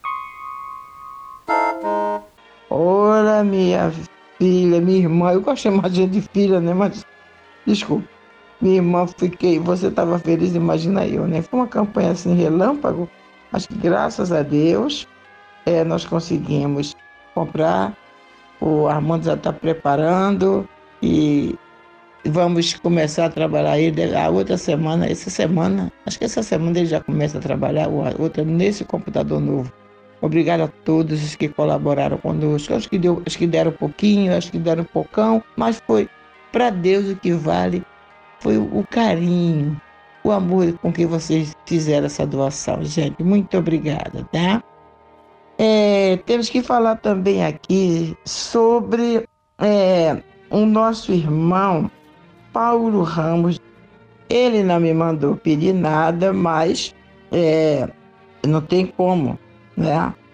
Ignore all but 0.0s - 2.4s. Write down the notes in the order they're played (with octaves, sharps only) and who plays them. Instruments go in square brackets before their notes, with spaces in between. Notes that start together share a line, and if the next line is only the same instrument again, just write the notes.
[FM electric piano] C6 C#6 D#6
[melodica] D#4 A4 F5 [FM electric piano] E4 C5
[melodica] G#3 D#4